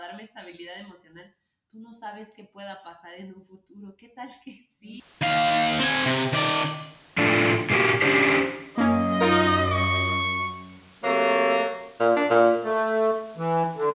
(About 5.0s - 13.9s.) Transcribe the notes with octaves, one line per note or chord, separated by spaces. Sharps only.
D#2 F5
C4 G#5
C3
D#3 D5
A2 F3 A3 D4
A#2 G#3 A#3 F#4 G4
C#4 D4 G4 C5
F#2 A#3 C#4 D#5
D#4 F4 A#4 A#6
C#6
C3 F#3 A3 A#3
A#2
D4
A#2
A3
E3
D3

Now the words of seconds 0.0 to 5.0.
darme estabilidad emocional, tú no sabes qué pueda pasar en un futuro, qué tal que sí,